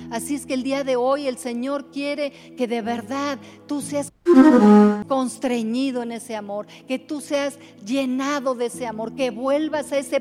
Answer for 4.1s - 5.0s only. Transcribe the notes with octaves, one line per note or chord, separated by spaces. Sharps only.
F4
C4
D#4
B3
G#3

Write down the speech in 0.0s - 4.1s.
Así es que el día de hoy el Señor quiere que de verdad tú seas